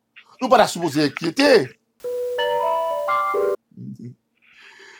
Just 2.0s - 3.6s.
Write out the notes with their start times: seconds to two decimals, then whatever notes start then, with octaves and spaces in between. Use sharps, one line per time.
2.04 B4
2.38 B4 D5 A#5 A6 F#7
2.60 E5 B5
2.91 D5
3.08 G5 C6 D6 F6 C7
3.34 G4 G#4 A#4 B4 D5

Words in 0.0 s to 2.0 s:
nous pas supposé inquiéter.